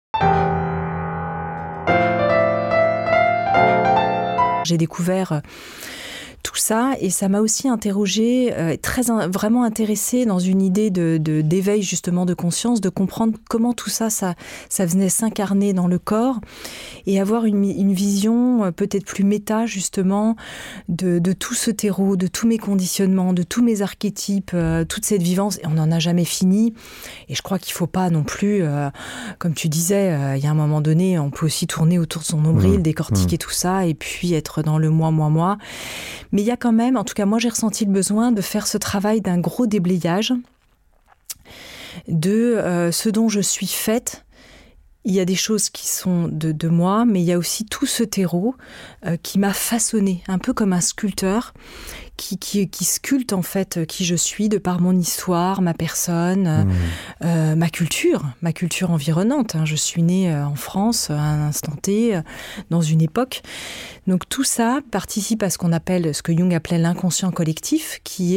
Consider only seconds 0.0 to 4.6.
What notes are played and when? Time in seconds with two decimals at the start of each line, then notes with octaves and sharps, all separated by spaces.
0.14 A5
0.20 F1 E2 C3 G5
1.87 A2 F3 C4 F5
2.19 D5
2.29 E5
2.71 E5
3.06 E5
3.13 F5
3.46 G5
3.54 B1 B2 A3 C4 F5
3.85 G5
3.96 A5
4.38 B5